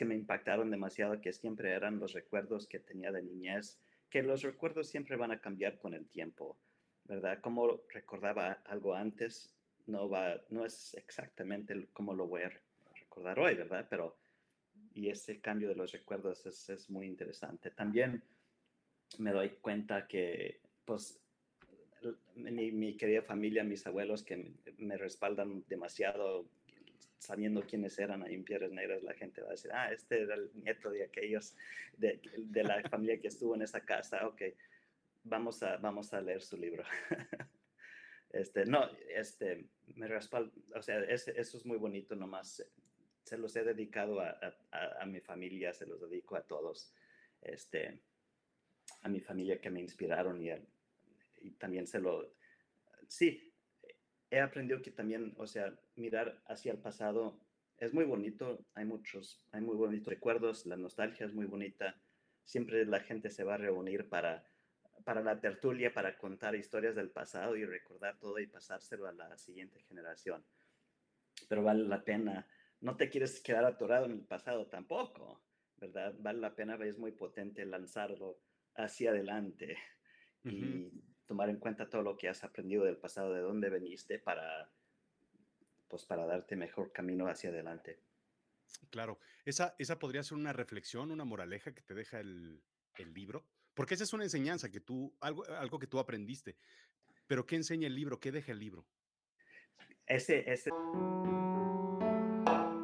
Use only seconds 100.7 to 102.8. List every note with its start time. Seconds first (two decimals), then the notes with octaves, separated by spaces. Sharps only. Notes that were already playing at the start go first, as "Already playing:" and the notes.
Already playing: E3
100.94 F#3
101.25 F#3
101.55 G3
102.00 A3
102.47 E3 E4